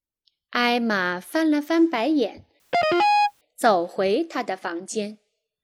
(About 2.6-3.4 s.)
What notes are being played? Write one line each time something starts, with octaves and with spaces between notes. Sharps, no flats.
F5
D#5
F4
G#5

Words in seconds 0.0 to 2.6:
艾玛翻了翻白眼，